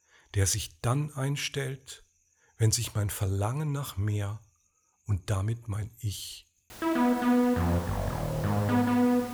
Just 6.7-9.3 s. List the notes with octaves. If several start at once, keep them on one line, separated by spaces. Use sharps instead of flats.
E4
B3
B3
F2
G1
D#1
G#2
B3
B3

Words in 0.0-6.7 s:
der sich dann einstellt, wenn sich mein Verlangen nach mehr und damit mein Ich